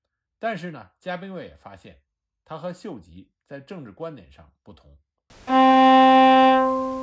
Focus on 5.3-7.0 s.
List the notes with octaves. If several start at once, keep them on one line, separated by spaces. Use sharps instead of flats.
C4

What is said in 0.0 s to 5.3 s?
但是呢，家兵卫也发现他和秀吉在政治观点上不同，